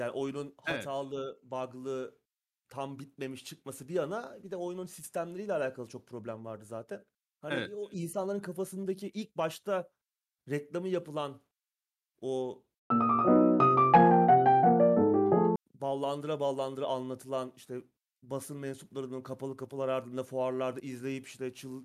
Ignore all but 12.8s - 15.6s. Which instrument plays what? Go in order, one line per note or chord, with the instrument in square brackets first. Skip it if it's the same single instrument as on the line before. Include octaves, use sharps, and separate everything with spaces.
[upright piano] A#2 E6
D#6
D6
D#6
F#3 B3 D#4
C3 D#6
D6
F3 A#3 G#5
G5
C3 F#5
G5
F3 A#3 F#5
D5
G#2 A4
G4
F3 A3 G#4